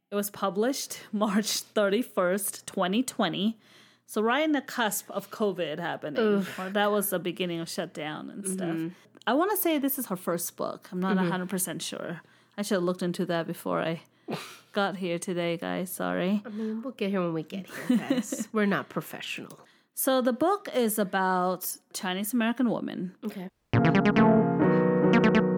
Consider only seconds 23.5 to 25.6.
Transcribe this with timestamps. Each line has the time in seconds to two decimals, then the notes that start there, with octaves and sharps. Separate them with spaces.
23.73 A#2 C#3 F3 A#3
23.85 E3
23.95 G3
24.05 G#3
24.16 C#3 F3 A3 A#3
24.60 D#3 F#3 B3
25.02 D#3 F#3 B3
25.13 A#3
25.24 A3
25.34 A3